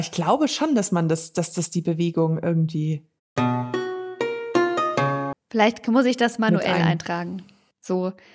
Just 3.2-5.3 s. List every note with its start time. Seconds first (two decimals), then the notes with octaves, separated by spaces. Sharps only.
3.38 B2
3.74 F#4
4.21 A#4
4.55 F4
4.77 D#5
4.97 C#3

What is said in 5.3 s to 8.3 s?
Vielleicht muss ich das manuell ein- eintragen. So,